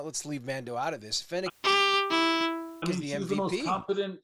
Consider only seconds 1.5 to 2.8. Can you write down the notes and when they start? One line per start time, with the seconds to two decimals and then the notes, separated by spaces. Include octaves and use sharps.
1.64 G4
2.11 E4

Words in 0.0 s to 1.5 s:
Let's leave Mando out of this. Fennec